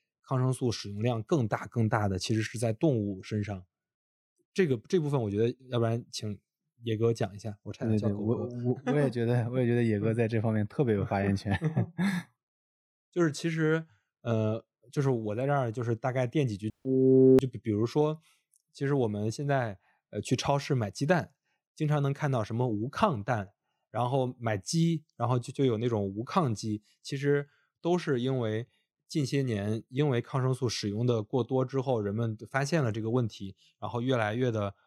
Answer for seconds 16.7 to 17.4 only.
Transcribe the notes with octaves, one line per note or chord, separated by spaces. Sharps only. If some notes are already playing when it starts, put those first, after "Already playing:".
C3